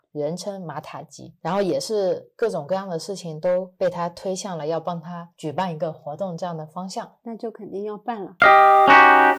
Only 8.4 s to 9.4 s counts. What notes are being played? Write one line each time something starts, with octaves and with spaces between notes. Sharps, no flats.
G4 D#5 F5
C#4 D#4 F#4 G4